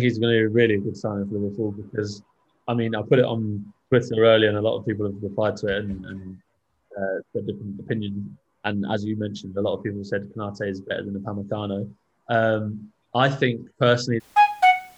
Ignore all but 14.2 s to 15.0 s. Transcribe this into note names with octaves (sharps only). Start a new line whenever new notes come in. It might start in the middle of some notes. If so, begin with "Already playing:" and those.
G#5
F#5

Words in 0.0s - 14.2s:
he's going to be a really good signing for Liverpool because, I mean, I put it on Twitter earlier, and a lot of people have replied to it and, and uh, said different opinions. And as you mentioned, a lot of people said Konate is better than Upamecano. Um, I think personally